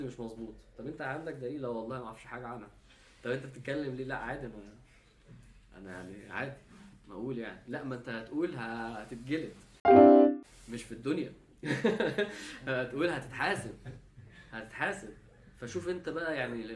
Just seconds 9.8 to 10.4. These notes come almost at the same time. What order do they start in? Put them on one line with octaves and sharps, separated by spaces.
F5 G4 C4 E4 D4